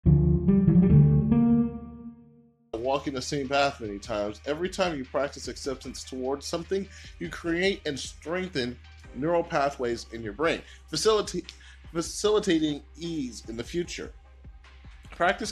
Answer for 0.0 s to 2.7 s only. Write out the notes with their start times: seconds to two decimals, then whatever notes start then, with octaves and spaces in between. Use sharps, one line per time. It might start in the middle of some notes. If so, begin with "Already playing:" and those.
0.06 D2 D3 F3
0.48 G3
0.68 E3
0.75 F3
0.82 G3
0.90 D2 D3 A3
1.31 A#3